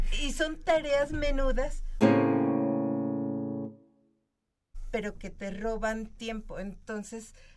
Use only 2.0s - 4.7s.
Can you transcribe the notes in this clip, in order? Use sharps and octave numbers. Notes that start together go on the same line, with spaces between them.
A2 C#3 A#3 C4 C#4 G4